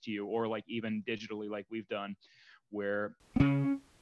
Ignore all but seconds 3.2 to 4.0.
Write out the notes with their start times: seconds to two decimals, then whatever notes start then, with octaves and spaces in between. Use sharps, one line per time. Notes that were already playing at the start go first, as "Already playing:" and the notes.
3.36 B3
3.40 C#3 C#4